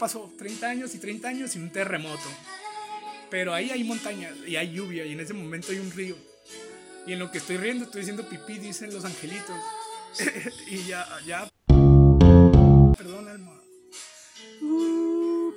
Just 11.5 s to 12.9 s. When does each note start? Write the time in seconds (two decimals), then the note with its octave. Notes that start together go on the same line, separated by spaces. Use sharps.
11.69 C#2
12.21 F2
12.53 C#2